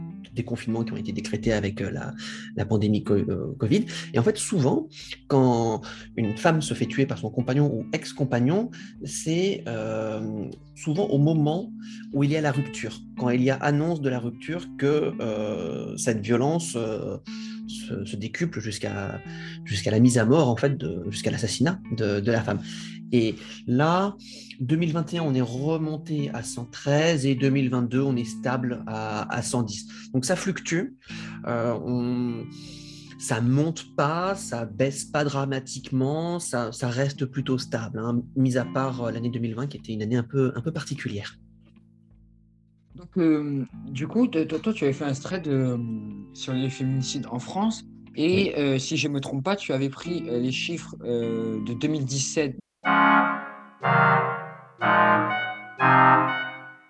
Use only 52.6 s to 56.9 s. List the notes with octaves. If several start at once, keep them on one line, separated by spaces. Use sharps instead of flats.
F3 G#3 C#4 F#5
C3 D#3 F#3 F5
A#2 F3 G#3 D#4 F#5
F#5
C3 F3 C4 D#4 G#5
F#5